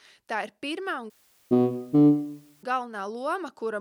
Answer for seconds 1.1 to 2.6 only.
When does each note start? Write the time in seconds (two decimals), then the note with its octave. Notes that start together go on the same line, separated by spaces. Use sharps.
1.51 B2
1.94 D3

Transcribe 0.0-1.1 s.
Tā ir pirmā un